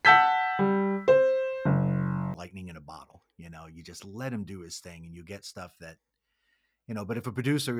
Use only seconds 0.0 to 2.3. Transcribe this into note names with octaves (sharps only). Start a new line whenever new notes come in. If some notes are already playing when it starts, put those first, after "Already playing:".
F#5 A5 E6 G6 B6
G3
C5
F#1